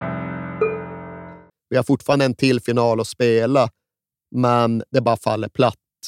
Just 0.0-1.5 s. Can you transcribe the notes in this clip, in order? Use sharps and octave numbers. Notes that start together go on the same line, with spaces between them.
F1 C2 E5
A4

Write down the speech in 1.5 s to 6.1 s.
Vi har fortfarande en till final att spela, men det bara faller platt